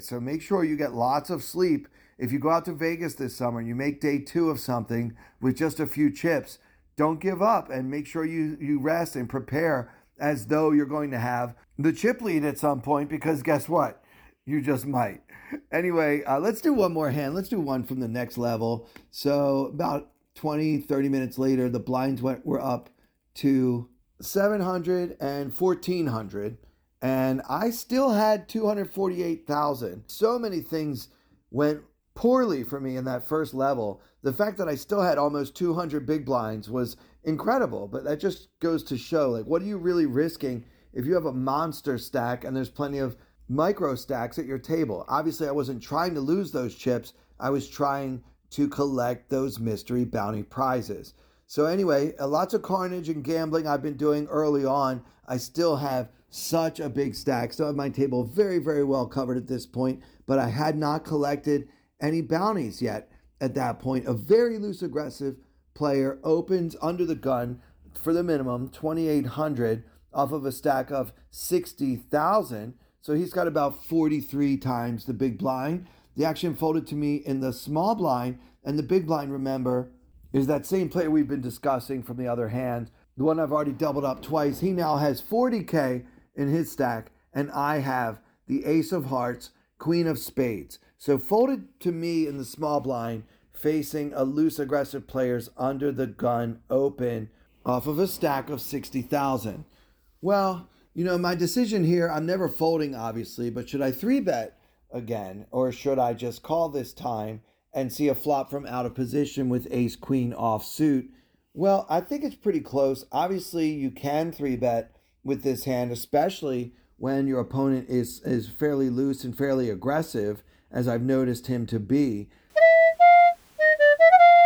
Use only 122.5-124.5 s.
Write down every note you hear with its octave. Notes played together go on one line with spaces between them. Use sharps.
D#5
E5
F5
D#5
D5
E5
F#5
F5